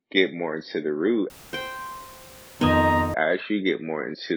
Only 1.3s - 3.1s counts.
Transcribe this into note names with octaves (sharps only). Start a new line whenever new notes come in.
C5 G5
F2 D#3 B3 D#4 G#5 A#5 D#6